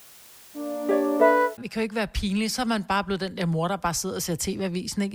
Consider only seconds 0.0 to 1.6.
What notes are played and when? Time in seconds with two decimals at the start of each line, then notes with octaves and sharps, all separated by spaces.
0.56 A#3 D4
0.89 G4 C#5 D5
1.20 A4 B4 E5